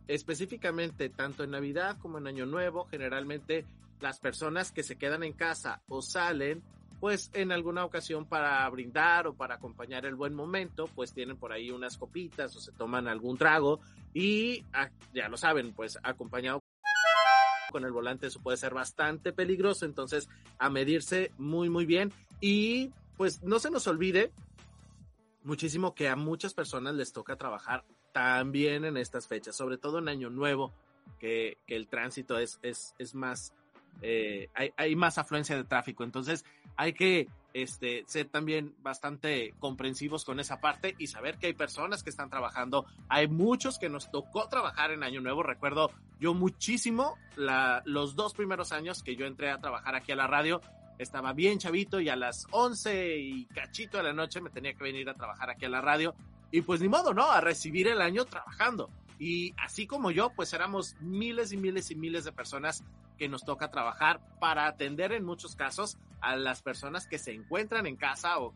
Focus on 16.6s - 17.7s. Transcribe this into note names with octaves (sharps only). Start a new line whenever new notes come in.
G#5
F#6
E5
C6
G5